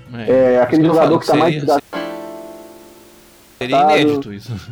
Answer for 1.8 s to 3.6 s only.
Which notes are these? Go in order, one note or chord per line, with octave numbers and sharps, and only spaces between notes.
F3 A3 D4 E4 G4